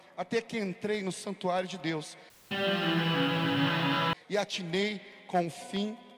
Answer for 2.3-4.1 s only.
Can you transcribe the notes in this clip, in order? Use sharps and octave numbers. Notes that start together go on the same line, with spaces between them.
G3
F3
E3
E3
C#3
E3
C#3
C#3
F3
E3
C#3
E3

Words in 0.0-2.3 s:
até que entrei no santuário de Deus